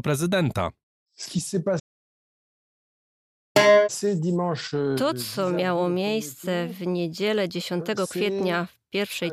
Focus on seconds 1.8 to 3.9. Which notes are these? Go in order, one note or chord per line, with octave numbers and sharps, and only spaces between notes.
G#3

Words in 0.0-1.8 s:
prezydenta?